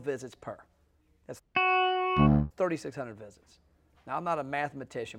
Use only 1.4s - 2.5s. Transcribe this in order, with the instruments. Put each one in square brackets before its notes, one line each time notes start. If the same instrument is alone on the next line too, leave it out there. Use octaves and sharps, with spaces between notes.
[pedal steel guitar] F#4
[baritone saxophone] D2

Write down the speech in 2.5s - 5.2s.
3,600 visits. Now, I'm not a mathematician,